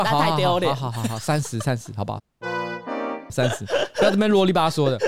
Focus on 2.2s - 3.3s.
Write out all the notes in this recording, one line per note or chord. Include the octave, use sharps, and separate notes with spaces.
A#2 F3 B4
A#3 C4 C#4 D#4 G4 D5